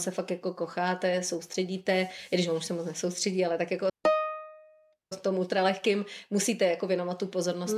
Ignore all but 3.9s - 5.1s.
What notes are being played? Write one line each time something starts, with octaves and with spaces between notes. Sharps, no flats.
D#5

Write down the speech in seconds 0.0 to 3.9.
se fakt jako kocháte, soustředíte, i když on už se moc nesoustředí, ale tak jako